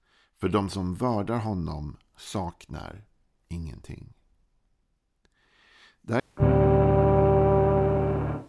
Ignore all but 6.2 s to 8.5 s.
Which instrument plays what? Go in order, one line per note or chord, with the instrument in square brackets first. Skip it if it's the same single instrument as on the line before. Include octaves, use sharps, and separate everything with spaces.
[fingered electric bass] D2 A2 C3 [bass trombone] G3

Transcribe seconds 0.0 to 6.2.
För de som vördar honom saknar ingenting. Det här